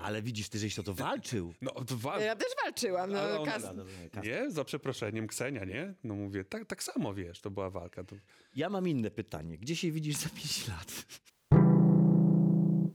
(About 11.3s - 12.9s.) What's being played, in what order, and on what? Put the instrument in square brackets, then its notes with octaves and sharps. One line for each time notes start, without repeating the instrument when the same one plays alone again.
[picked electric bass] C#3 E3 G3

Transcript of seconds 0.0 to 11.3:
Ale widzisz, ty żeś to, to walczył. No dwa... Ja też walczyłam. No, Ale ona- kas... Nie, za przeproszeniem, Ksenia, nie? No mówię, tak, tak samo, wiesz, to była walka. To... Ja mam inne pytanie. Gdzie się widzisz za 5 lat?